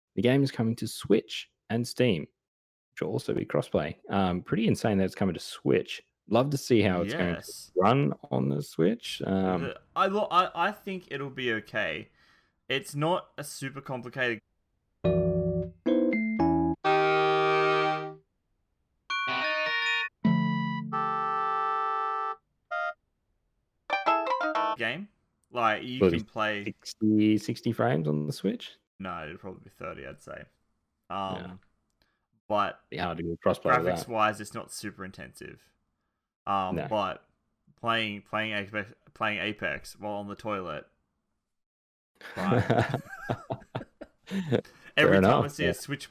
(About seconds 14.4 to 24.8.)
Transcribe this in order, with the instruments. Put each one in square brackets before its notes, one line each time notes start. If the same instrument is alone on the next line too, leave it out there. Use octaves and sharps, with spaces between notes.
[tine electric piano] C2 F#2 E3 F3 F#4 D5
B3 D#4 E4 B4 C5
A3 C7
E2 E3 C#4 E4 G#5
[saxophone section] D#3 G4
[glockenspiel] C#6 F#6 D7
[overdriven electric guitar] C3 B3
[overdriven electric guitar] D#4 [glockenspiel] A6 D#7
[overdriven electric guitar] A#4 [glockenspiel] A#6
[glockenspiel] A6 D#7
[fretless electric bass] D3 F3 A3 [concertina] B5
[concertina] G4 A4
D#5 F5
[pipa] D5 G5
E4 G#4 A4 E5
C5 B5
D#4 F5
D#3 E3 A3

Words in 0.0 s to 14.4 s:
the game is coming to Switch and Steam, which will also be crossplay. Um, pretty insane that it's coming to Switch. Love to see how it's going to run on the Switch. Um, I, I I think it'll be okay. It's not a super complicated